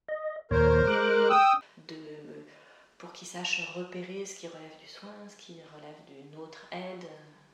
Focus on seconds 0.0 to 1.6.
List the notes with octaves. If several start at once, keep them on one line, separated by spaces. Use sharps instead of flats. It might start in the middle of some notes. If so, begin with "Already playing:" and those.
D#5
D#2 A#2 A#4 C5 C#5
G#3 D6 F#6
G5 D#6 E6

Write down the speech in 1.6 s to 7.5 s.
de pour qu'ils sachent repérer ce qui relève du soin, ce qui relève d'une autre aide.